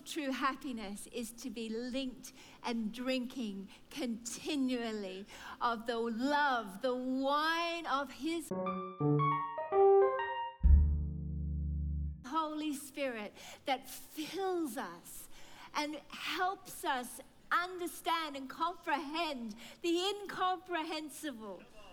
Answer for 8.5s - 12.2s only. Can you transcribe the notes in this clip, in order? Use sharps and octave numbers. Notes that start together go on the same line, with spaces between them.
F#3
D6
D3
C#6
A#5
D#5
G4
C5
A#5
D2 F3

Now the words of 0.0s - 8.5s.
true happiness is to be linked and drinking continually of the love, the wine of His